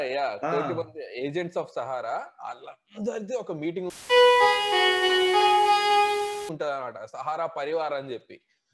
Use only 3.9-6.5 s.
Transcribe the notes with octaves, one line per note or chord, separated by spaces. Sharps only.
B4
G#4
F#4
F#4
G#4
G#4